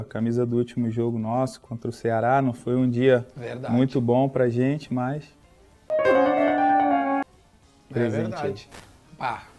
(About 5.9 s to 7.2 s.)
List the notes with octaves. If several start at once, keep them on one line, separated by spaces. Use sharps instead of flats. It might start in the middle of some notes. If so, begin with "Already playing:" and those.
Already playing: D#5
C#5
G4 C5
C4
C#4 F#5
D4 F#5
D4 E5
F#5
G5
G5
F#5
C#4 F5